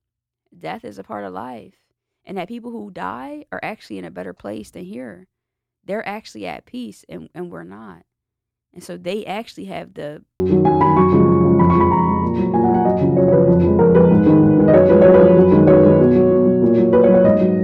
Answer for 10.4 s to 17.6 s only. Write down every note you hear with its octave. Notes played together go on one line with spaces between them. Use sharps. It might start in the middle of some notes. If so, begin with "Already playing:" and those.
Already playing: F#2
D#3 F#3
F#2 G#5
D#3 F#3 B5
F#2 C#6
C#3 F3 G#3
F#2
C#3 F3 G#3
F2 B5
C#6
F3 G#3
B5
F2 A#5
F3 G#3
A#2
F#3
A#2 G#5
F#5
F#3
F#5
F#2 D#5
C#3 F3
F#2 C#5
C#5
C#3 F3 B4
F2
F3 G#3
F2 A#4
F3 G#3 B4
G#2
D#3 G#3
G#2
D#3 G#3
D#5
F#2 C#5
F3 G#3 B4
F#2 C#5
B4
F3 G#3
F#2
D#3 G#3
F#2 C#5
D#3 G#3
B2
F#3
B2
F#3
A#2
F#3
A#2 B4
C#5
F#3
C#5
G#2 D#5
F#3